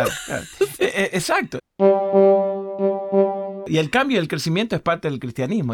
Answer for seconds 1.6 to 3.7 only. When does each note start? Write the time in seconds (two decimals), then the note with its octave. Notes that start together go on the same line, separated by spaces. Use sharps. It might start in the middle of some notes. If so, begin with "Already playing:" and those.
1.80 G3
2.13 G3
2.80 G3
3.13 G3